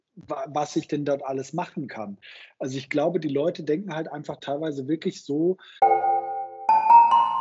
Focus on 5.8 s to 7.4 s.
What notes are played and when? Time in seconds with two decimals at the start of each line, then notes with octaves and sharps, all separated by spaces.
5.82 F4 A4 C5 G5
6.69 A5
6.90 A#5
7.11 C6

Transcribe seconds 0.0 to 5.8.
was ich denn dort alles machen kann. Also ich glaube, die Leute denken halt einfach teilweise wirklich so,